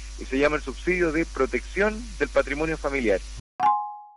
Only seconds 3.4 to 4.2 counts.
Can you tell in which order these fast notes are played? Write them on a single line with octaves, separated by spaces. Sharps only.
F#5 G#5 C6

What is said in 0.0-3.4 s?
y se llama el subsidio de protección del patrimonio familiar,